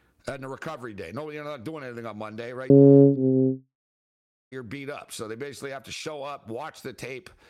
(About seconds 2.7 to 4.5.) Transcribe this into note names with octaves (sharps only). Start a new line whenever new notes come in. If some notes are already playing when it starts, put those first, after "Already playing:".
Already playing: C#3
C3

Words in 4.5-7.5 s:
You're beat up. So they basically have to show up, watch the tape,